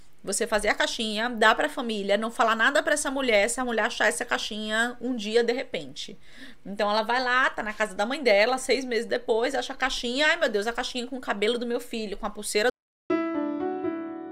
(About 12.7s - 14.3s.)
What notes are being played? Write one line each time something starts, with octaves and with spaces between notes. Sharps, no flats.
E4
D4
F#4
E4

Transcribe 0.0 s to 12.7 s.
você fazer a caixinha, dar para a família, não falar nada para essa mulher, se a mulher achar essa caixinha um dia de repente. Então ela vai lá, tá na casa da mãe dela, seis meses depois, acha a caixinha, ai meu Deus, a caixinha com o cabelo do meu filho, com a pulseira